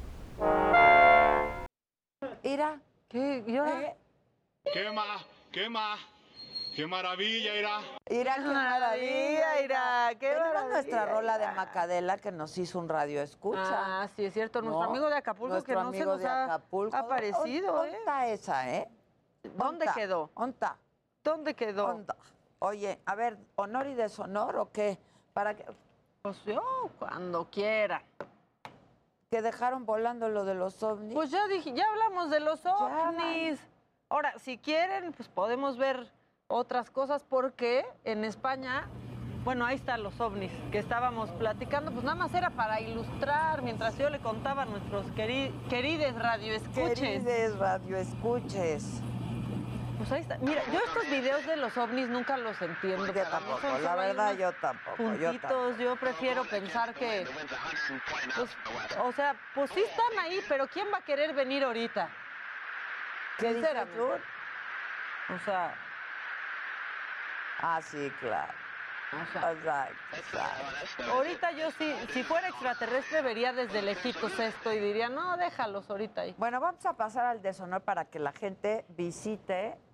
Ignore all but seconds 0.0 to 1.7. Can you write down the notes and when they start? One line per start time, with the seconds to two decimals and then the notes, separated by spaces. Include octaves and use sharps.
0.40 D#3 F#3 G#3
0.73 D2 F5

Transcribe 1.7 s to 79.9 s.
Ira. ¿Qué? ¿Y ahora? ¡Qué más! ¡Qué más! ¡Qué maravilla, Ira! Ira, qué maravilla, Ira. qué Tenemos maravilla, nuestra rola de Ira. Macadela que nos hizo un radio escucha. Ah, sí, es cierto. Nuestro ¿No? amigo de Acapulco que no se nos ha aparecido, ¿Dónde ¿eh? está esa, eh? ¿Dónde ¿Onta? quedó? ¿Onta? ¿Dónde quedó? ¿Onta? Oye, a ver, ¿honor y deshonor o qué? Para que, Pues yo, cuando quiera. que dejaron volando lo de los ovnis. Pues ya dije, ya hablamos de los ovnis. Ahora, si quieren, pues podemos ver otras cosas porque en España, bueno, ahí están los ovnis que estábamos platicando, pues nada más era para ilustrar mientras yo le contaba a nuestros queri queridos radioescuches. Querides radioescuches. Pues ahí está. Mira, yo estos videos de los ovnis nunca los entiendo. Yo tampoco, la verdad yo tampoco. Yo puntitos, tampoco. yo prefiero pensar que, pues, o sea, pues sí están ahí, pero ¿quién va a querer venir ahorita? ¿Qué tú? O sea, Ah, sí, claro. Exacto, exacto. ahorita yo sí, si fuera extraterrestre vería desde lejitos esto y diría, no, déjalos ahorita ahí. Bueno, vamos a pasar al deshonor para que la gente visite,